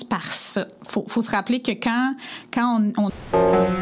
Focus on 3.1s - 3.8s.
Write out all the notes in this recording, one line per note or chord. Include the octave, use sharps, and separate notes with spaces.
F#2 F3
F#3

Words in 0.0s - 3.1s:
par ça. Faut, faut se rappeler que quand quand on,